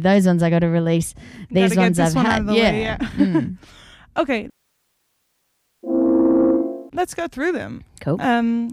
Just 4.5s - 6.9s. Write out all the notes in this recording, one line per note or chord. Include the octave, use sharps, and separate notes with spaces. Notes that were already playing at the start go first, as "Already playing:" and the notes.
A#3 C4 C#4 E4 F4 C5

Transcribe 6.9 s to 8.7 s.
let's go through them. Cool. Um,